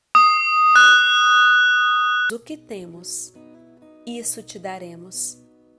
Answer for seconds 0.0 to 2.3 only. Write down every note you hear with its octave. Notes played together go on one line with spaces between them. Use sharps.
D#6
F#6